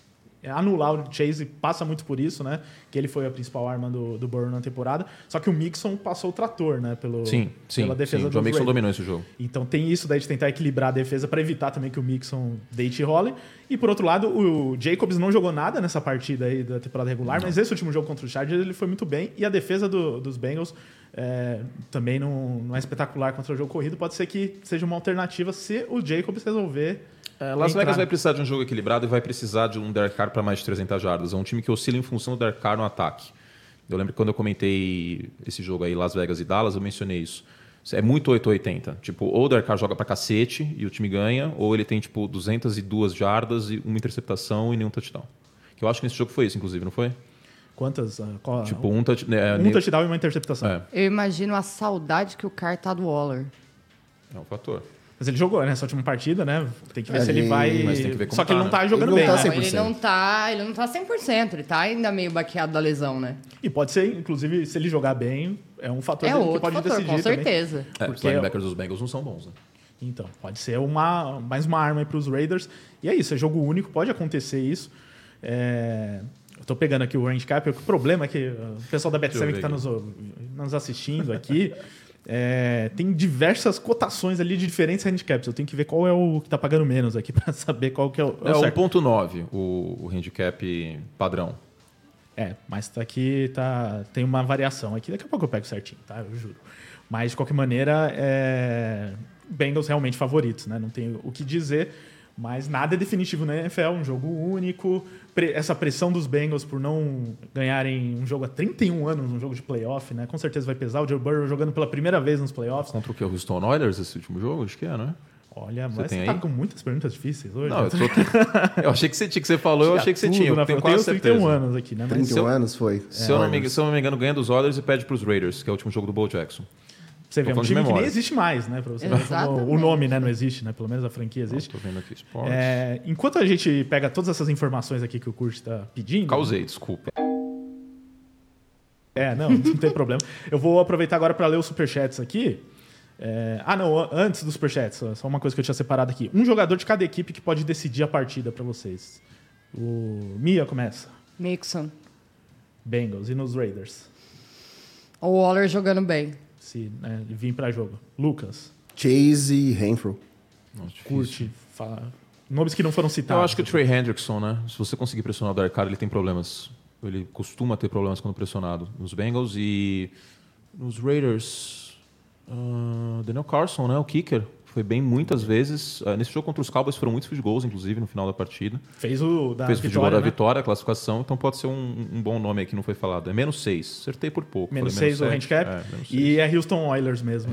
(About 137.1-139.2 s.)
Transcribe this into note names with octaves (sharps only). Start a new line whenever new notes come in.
C4 D#4 A#4 D#5 F#5 G5